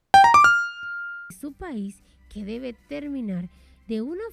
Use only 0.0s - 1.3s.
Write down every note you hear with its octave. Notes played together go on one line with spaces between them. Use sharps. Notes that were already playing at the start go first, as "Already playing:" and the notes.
G5
A#5
D6
F6